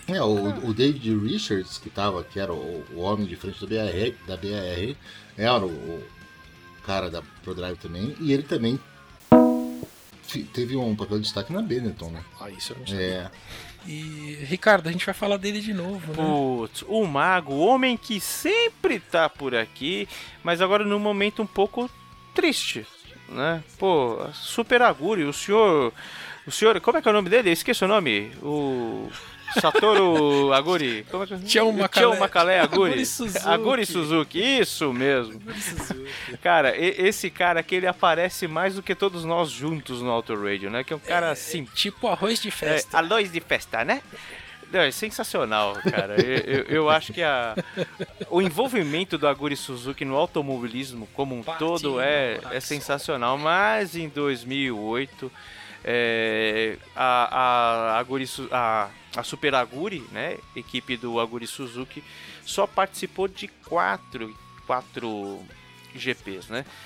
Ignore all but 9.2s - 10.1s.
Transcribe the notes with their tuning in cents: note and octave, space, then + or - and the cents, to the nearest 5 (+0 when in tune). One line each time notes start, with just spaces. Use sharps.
B3 +0 D#4 +35